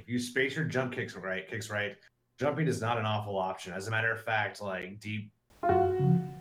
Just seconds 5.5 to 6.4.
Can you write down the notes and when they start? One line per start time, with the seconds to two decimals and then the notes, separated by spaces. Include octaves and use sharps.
5.63 F4
5.69 F#2 F#4
5.99 C#3 F3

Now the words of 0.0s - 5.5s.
If you space your jump kicks right, kicks right, jumping is not an awful option. As a matter of fact, like deep